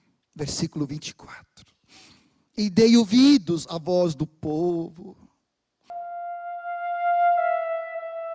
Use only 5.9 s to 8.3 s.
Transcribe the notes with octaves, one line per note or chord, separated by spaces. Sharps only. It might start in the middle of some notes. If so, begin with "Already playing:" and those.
Already playing: F5
E5
E5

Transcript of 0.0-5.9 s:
versículo 24, e dei ouvidos à voz do povo,